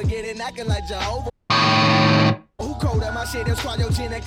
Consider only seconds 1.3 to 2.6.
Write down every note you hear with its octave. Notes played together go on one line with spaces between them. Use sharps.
A2 D#3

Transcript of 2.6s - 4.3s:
Who colder? My shit is cryogenic.